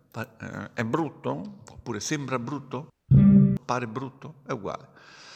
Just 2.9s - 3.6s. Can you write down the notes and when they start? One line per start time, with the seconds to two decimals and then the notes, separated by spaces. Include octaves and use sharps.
3.11 C#3
3.14 G#3
3.16 G3